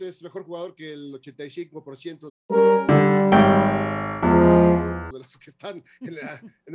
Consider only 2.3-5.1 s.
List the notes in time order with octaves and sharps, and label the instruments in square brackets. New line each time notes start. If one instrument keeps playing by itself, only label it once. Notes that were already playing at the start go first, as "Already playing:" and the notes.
[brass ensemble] G3 C#4 A#4
[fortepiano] D3 [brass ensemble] G3
[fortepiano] G#1 C#5 G5
[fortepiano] E2 [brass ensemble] F3 G#3